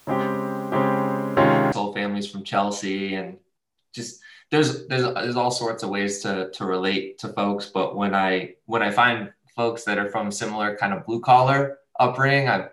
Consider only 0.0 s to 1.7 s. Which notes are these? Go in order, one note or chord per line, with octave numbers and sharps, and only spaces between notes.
C#3 G#3 C4 G4
C#3 G#3 C4 G4
C3 D#3 G#3 C#4 F4